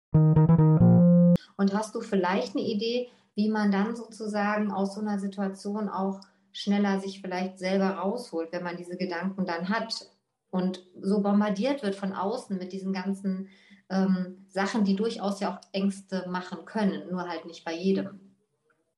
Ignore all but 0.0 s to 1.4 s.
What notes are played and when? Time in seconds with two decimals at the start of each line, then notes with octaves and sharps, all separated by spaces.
0.14 D#3
0.36 D#3
0.49 E3
0.58 D#3
0.80 A#2 F3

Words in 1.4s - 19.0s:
Und hast du vielleicht eine Idee, wie man dann sozusagen aus so einer Situation auch schneller sich vielleicht selber rausholt, wenn man diese Gedanken dann hat und so bombardiert wird von außen mit diesen ganzen ähm, Sachen, die durchaus ja auch Ängste machen können, nur halt nicht bei jedem.